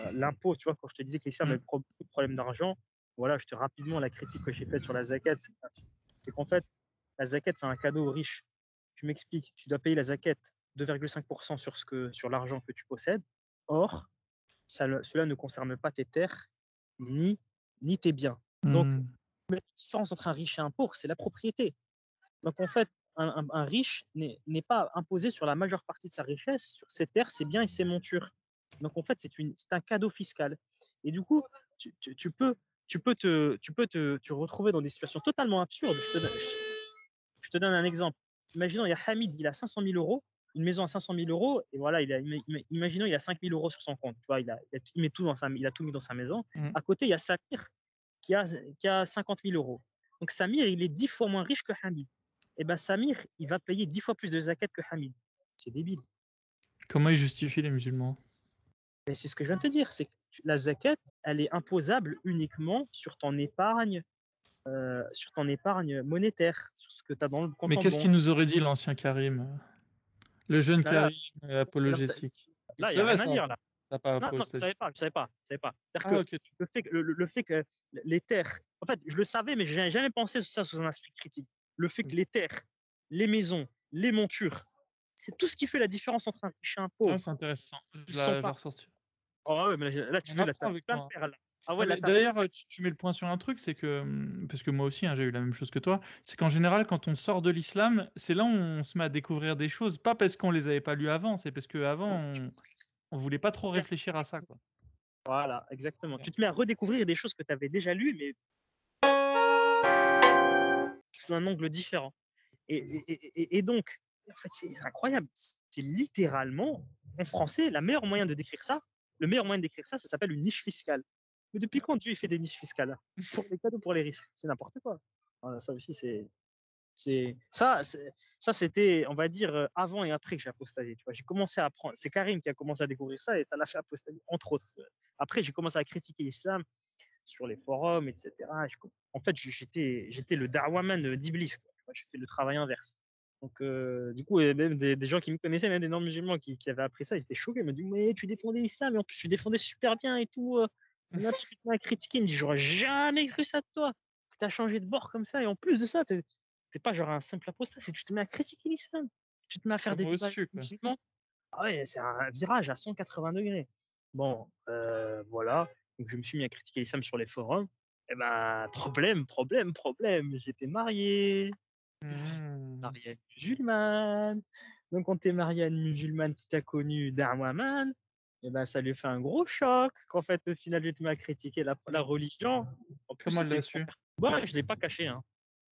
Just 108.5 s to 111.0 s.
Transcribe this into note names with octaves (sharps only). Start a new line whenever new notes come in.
C#4
A#4
C#4 F4 G4 G5
F3 B3 C6